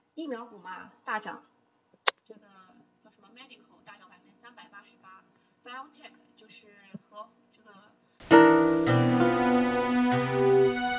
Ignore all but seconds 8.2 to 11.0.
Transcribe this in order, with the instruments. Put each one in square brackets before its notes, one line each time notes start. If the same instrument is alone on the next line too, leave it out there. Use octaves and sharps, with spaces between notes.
[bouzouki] D#3 [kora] E3 D4 A#4
[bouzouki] B2 C4 D5 [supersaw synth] B3
[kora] F4
[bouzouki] C3 G4
[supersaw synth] F#5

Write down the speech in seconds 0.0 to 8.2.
疫苗股嘛大涨，这个 叫什么 Medical 大涨百分之三百八十八，Biotech 就是 和这个